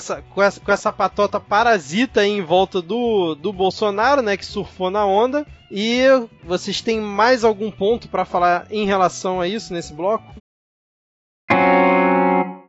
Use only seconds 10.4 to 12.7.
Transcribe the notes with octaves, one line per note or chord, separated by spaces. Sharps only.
F#3 C4 C#4 F4